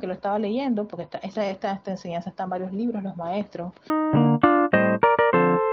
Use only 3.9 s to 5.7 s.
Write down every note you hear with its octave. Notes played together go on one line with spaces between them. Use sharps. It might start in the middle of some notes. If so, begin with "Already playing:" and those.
Already playing: D#4
D3 G3 A#3
D4 F4
A2 G3 C4 C5 D#5
A#4 D5
A#4 D5
D3 F3 C4 A4 C5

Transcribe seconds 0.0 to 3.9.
que lo estaba leyendo, porque esta, esta, enseñanza está en varios libros, los maestros,